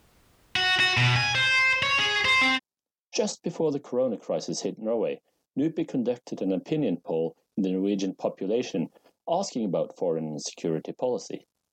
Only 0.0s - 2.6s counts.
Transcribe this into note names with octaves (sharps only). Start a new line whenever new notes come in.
F#4
F#4
B2
G#5
C5
C#5
G#4
C5
C4